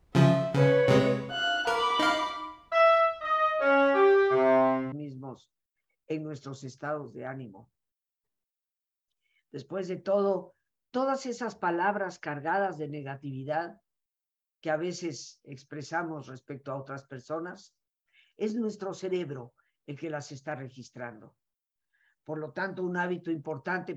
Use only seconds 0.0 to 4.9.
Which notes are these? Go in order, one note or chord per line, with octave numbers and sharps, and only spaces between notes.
C#3 F3 E5
C#3 B4 C#5
C3 G#3
F5 F#6
A#4 B5 D6
D#4 F5
E5
D#5
C#4
G4
C3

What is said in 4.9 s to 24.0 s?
mismos en nuestros estados de ánimo. Después de todo, todas esas palabras cargadas de negatividad que a veces expresamos respecto a otras personas, es nuestro cerebro el que las está registrando. Por lo tanto, un hábito importante